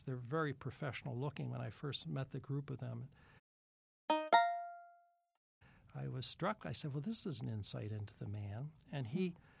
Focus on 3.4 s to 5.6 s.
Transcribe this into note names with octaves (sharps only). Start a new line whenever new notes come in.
D#4
F5 A#5